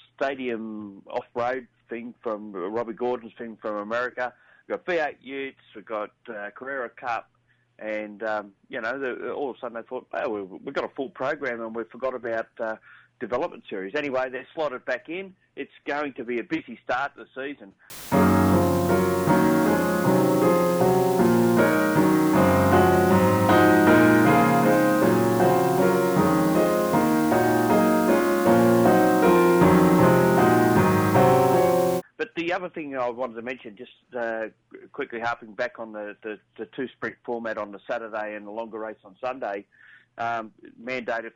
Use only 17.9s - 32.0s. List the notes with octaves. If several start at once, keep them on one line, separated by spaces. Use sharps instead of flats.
F#2 D#3 A#3 C#4 G#4
C#3 F3 C4
F#3 C#4 F4 A#4 C#5
D#3 F#3 A#3 C#4
F3 G#3 C#4 F4 G#4
C3 D#3 F#3 C#4
F3 C4 F4 G#4
C3 F#3 C#4 F#4
A#2 F3 A#3
G#3 D#4 A#4 C#5
D#3 F#3 C#4
F#2 C#3 G#3 C4
F3 G#3 C#4 F#4
G#2 F#3 C4
F3 G#3 D#4 F#4
A#2 G#3 D#4 A#4
C#3 F3 A#3 F4 G#4
G#3 C4 D#4
A#2 F#3 C#4 G#4
C#3 F3 C4 F#4 C5
F#3 C#4 F4 A#4
F2 D#3 G#3 C#4 G#4
G#3 C4 F4 G#4 D#5
D#3 A#3 D#4
A#2 G#3 D#4 F#4 C#5
F#3 A#3 D#4 G#4 D#5
G#3 C#4 F4
A#2 F3 A#3 C#4
F#3 C4 D#4 F#4
F3 C4 F4 A#4
F2 D#3 F#3 C#4
C3 F3 G#3
A#2 G#3 D#4 F#4
G#2 D#3 F#3
C3 F#3 C#4 F#4 C5
F3 C4 F#4 C#5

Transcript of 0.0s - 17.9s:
stadium off-road thing from uh, Robby Gordon's thing from America. We've got V8 Utes, we've got uh, Carrera Cup, and um, you know, the, all of a sudden they thought, oh, we've, we've got a full program and we forgot about uh, development series. Anyway, they're slotted back in. It's going to be a busy start to the season.